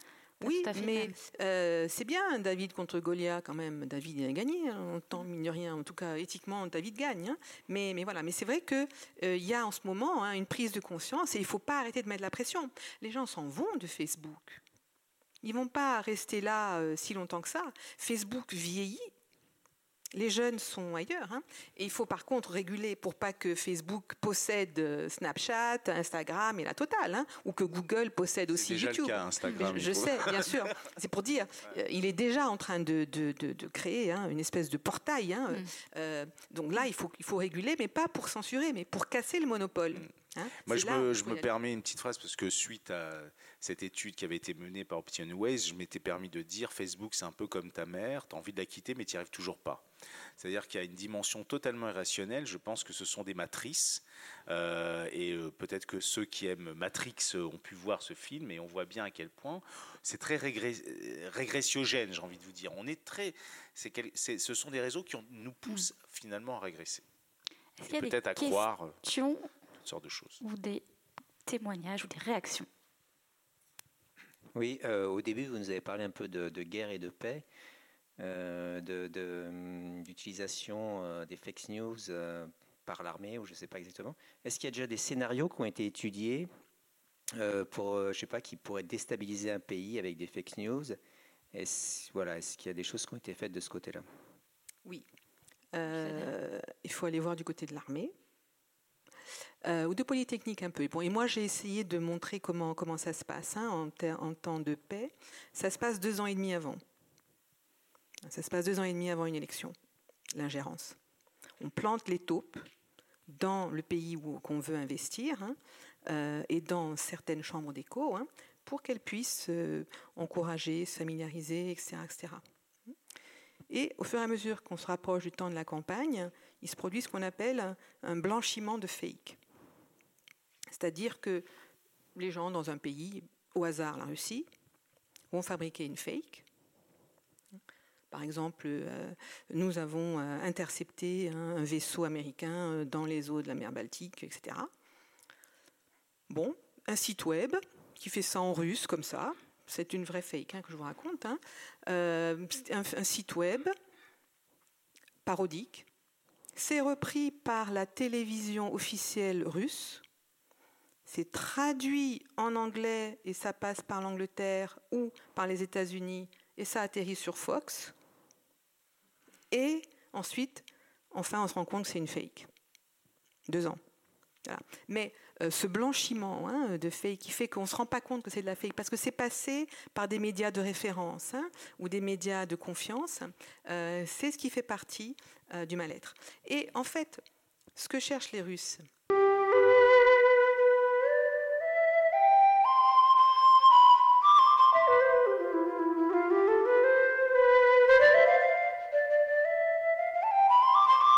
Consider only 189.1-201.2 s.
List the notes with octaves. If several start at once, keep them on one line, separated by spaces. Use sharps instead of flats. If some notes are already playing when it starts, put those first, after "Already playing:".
Already playing: G4
B4
B4
D5
E5
G5
C6
C6
B5
D6
C6
C6
E5
B4
C5
B4
G4
F4
E4
F4
E4
E4
G4
F4
G4
A4
B4
C5
B4
C5
D5
E5
F5
F5
D5
D5
D5
E5
F5
F5
A5
G5
B5
C6
D6
C6
D6